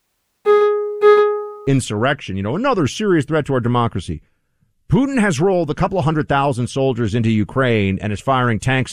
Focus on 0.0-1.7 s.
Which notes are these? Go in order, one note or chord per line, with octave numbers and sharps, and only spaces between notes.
G#4
G#4